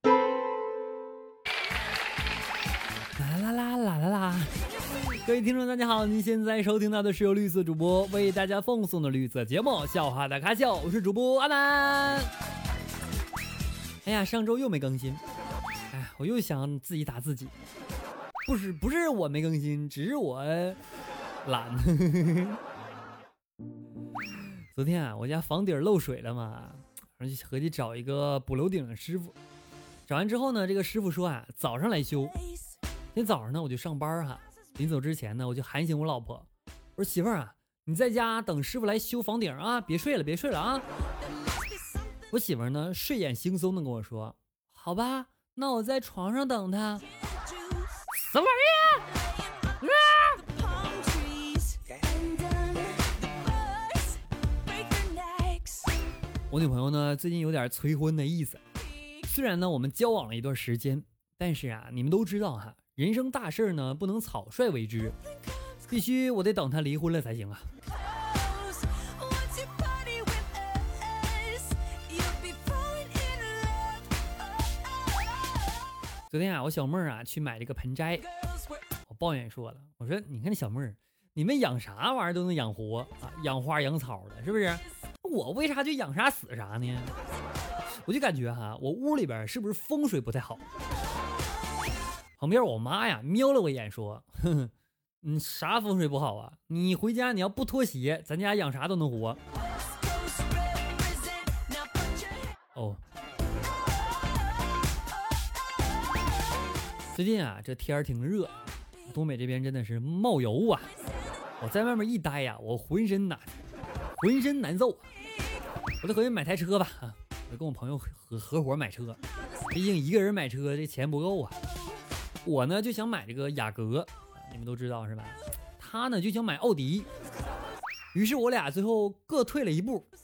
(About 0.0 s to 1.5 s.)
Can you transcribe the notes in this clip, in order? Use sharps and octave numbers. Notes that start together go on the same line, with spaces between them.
C4 A4 B4 C5